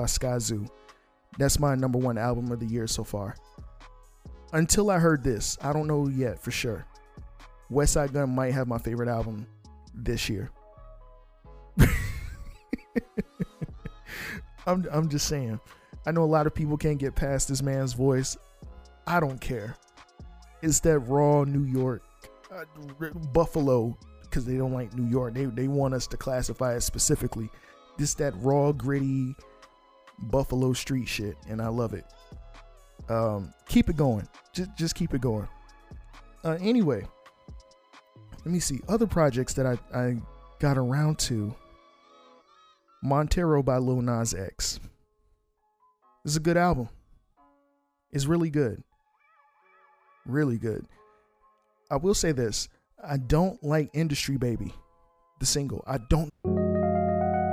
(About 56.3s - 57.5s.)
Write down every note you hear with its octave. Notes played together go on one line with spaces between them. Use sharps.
F#2 F3 G#3 F#4
D#5
D#5
F5
F5
D#5
F#5
F#5